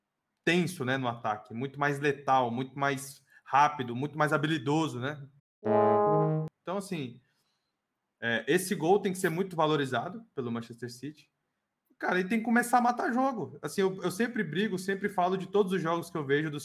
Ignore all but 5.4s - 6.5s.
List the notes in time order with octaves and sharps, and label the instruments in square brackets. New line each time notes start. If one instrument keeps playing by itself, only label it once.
[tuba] A2 [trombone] G#3
[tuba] D#3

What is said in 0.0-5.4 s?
tenso, né, no ataque, muito mais letal, muito mais rápido, muito mais habilidoso, né?